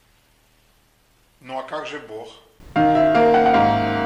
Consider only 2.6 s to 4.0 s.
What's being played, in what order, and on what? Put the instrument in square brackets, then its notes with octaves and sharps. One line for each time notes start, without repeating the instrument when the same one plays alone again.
[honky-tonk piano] D#3 [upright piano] F5
[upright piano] E5
[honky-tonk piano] A#3 [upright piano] F5
[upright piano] F#5
F#5
[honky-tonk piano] G#2 [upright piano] F5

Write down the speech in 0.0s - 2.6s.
Ну а как же Бог?